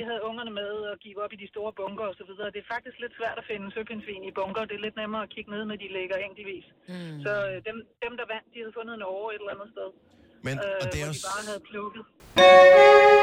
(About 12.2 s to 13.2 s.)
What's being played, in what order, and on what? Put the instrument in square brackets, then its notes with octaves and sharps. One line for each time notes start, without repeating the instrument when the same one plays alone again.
[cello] F#4 [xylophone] C#5
[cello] G#4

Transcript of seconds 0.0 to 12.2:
Vi havde ungerne med og gik op i de store bunker og så videre. Det er faktisk lidt svært at finde søpindsvin i bunker. Det er lidt nemmere at kigge ned, når de ligger enkeltvis. Mm. Så øh, dem, dem, der vandt, de havde fundet en over et eller andet sted. Men, øh, og det er hvor jo de bare havde plukket.